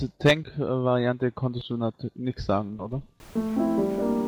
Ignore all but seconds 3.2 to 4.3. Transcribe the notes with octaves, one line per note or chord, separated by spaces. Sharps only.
A3
C4 E4
G3
A#3 D4